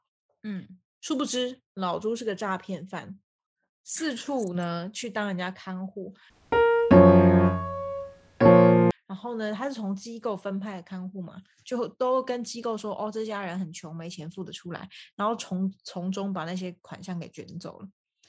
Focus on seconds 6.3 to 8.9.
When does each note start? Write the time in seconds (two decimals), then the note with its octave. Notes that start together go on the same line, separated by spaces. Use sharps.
6.52 A#4
6.91 F#2 F3 C#5
8.40 A#2 F3 C#5